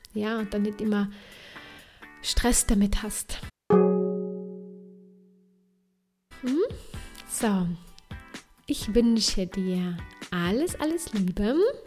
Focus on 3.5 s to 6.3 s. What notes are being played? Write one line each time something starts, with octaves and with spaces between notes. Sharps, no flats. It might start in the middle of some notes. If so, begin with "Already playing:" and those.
F#3 G#4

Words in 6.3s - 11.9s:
Hm? So, ich wünsche dir alles, alles Liebe.